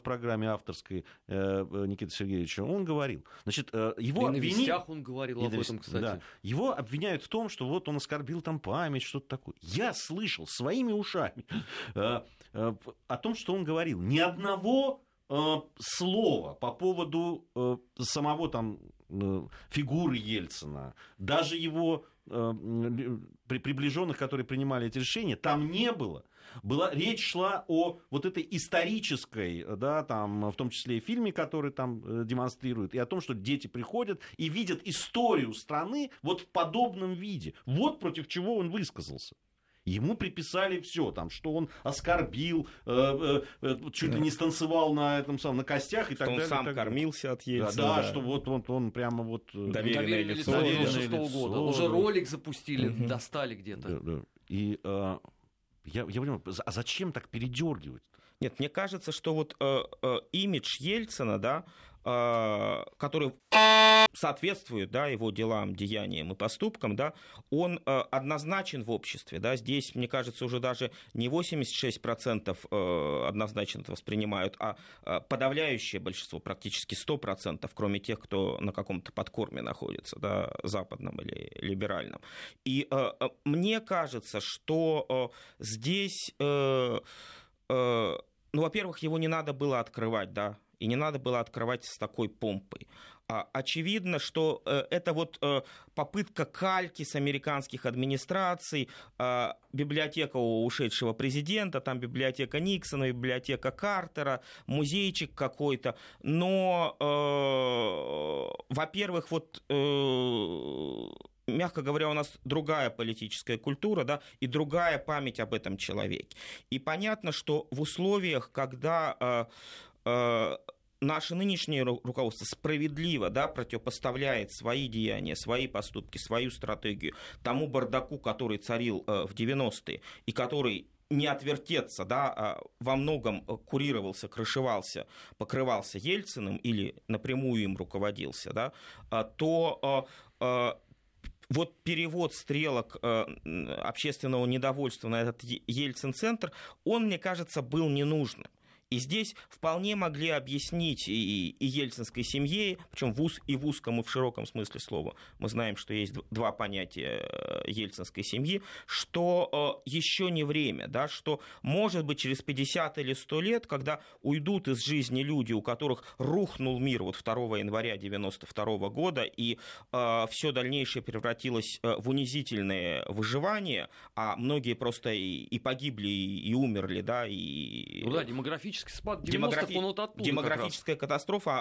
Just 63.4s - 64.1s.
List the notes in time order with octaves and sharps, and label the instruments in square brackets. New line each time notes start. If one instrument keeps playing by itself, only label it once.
[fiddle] A3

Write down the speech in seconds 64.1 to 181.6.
соответствует да, его делам, деяниям и поступкам, да, он э, однозначен в обществе. Да. Здесь, мне кажется, уже даже не 86% э, однозначно это воспринимают, а э, подавляющее большинство, практически 100%, кроме тех, кто на каком-то подкорме находится, да, западном или либеральном. И мне кажется, что здесь... э, э, ну, во-первых, его не надо было открывать, да, и не надо было открывать с такой помпой. А, очевидно, что э, это вот э, попытка кальки с американских администраций, э, библиотека у ушедшего президента, там библиотека Никсона, библиотека Картера, музейчик какой-то. Но, во-первых, вот... мягко говоря, у нас другая политическая культура, да, и другая память об этом человеке. И понятно, что в условиях, когда наше нынешнее ру- руководство справедливо да, противопоставляет свои деяния, свои поступки, свою стратегию тому бардаку, который царил э, в 90-е, и который не отвертеться, да, а во многом курировался, крышевался, покрывался Ельциным или напрямую им руководился, да, а, то э, э, вот перевод стрелок э, общественного недовольства на этот Ельцин-центр, он, мне кажется, был ненужным. И здесь вполне могли объяснить и, и ельцинской семье, причем в уз, и в узком, и в широком смысле слова. Мы знаем, что есть дв- два понятия э, ельцинской семьи, что э, еще не время, да, что, может быть, через 50 или 100 лет, когда уйдут из жизни люди, у которых рухнул мир вот 2 января 92 года, и э, все дальнейшее превратилось э, в унизительное выживание, а многие просто и, и погибли, и, и умерли, да, и... Ну да, демографический спад 90-х, Демографи- он вот оттуда демографическая катастрофа,